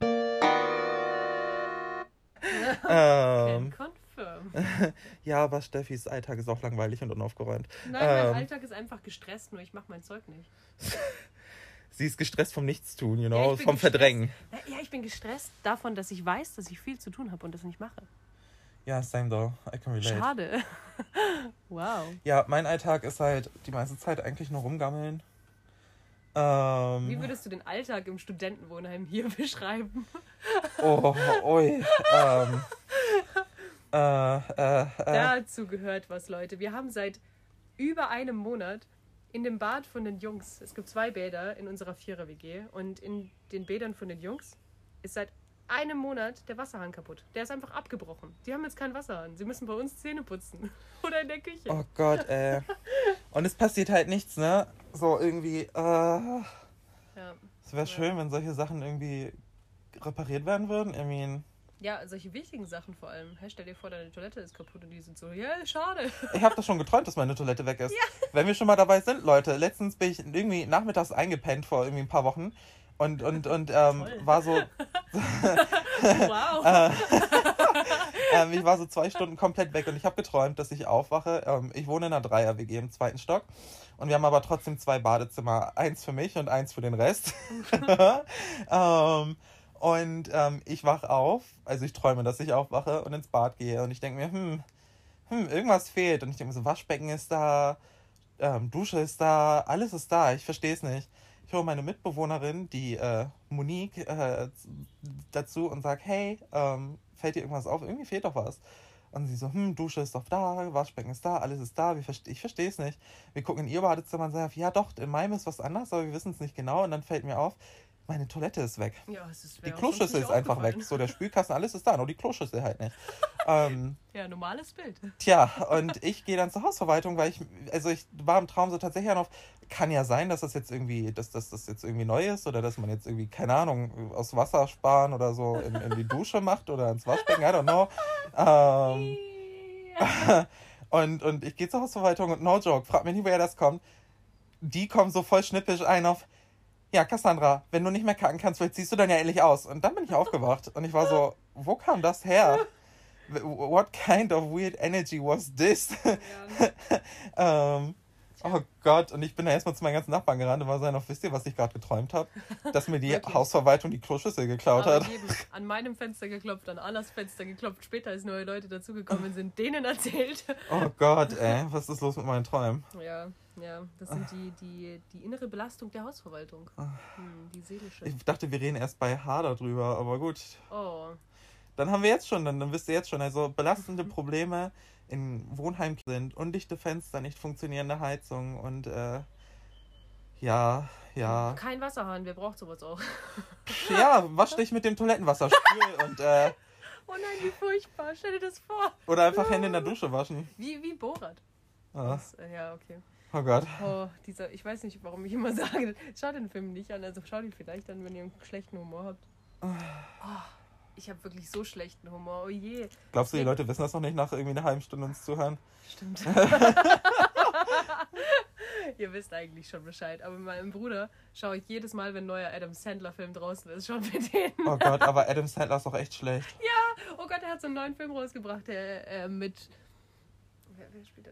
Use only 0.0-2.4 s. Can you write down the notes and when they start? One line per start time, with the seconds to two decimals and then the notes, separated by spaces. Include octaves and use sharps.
0.02 A#3 D5
0.42 D#3 B3 F4 F#4 D#5